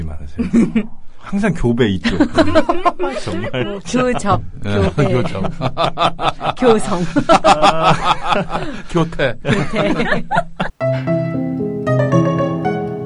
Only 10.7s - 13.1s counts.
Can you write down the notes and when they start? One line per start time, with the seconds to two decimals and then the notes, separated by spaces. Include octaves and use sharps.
10.81 C3 E5
11.07 E3 E5
11.34 C4
11.59 G#3
11.86 C3 D#5
11.99 D5
12.12 E3 C#5
12.25 C#5
12.38 C4 C#5
12.65 G#3 F#5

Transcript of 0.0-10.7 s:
많으세요. 항상 교배 이쪽. 정말. 예. 교접, 예, 교배, 교정. 교성. 교태.